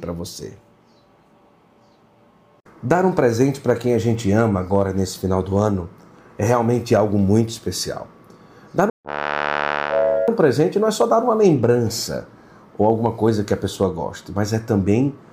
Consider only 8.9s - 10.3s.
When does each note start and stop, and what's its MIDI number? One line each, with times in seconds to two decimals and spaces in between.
9.07 10.17 38
9.90 10.26 70
9.90 10.26 73
9.90 10.26 76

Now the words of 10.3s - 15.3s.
um presente não é só dar uma lembrança ou alguma coisa que a pessoa goste, mas é também